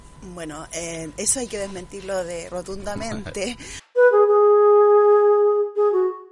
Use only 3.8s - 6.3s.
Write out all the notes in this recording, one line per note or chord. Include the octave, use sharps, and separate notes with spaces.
B4
G#4
G#4
G#4
F#4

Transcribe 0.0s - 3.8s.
Bueno, eh, eso hay que desmentirlo de rotundamente